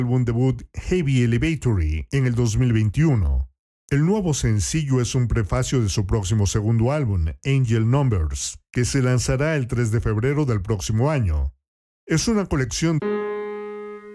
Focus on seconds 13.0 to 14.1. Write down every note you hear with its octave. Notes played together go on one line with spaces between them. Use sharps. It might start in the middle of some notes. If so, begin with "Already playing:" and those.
G#3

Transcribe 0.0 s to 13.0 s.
álbum debut Heavy Elevatory en el 2021. El nuevo sencillo es un prefacio de su próximo segundo álbum, Angel Numbers, que se lanzará el 3 de febrero del próximo año. Es una colección